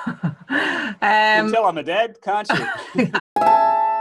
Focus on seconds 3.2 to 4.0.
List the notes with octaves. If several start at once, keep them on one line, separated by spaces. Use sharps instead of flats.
G#5
E5
A5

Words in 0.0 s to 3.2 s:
tell I'm a dad, can't you?